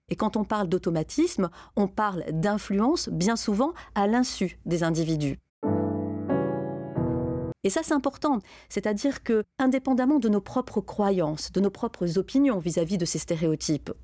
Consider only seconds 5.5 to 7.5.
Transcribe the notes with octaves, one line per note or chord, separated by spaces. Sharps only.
G2 E3 A3 D4 A4
C#3 E3 G3 C#4 F#4
F#1 E2 B2